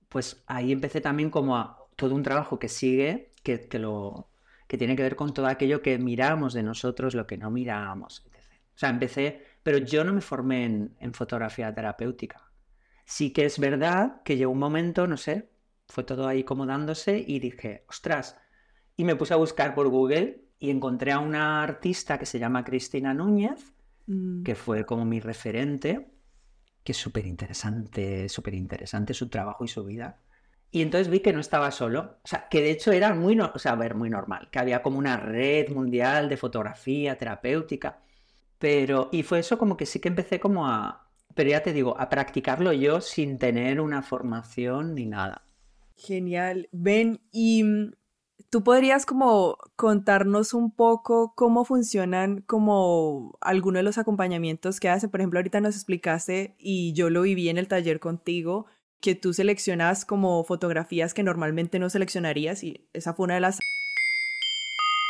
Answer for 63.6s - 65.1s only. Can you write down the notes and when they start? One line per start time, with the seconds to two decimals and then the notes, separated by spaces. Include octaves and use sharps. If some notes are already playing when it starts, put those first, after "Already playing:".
63.61 C#7
63.97 C7
64.42 G7
64.79 D#6